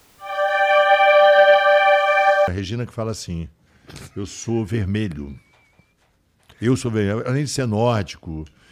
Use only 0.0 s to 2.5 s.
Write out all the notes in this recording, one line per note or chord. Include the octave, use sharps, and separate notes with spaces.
D5 G5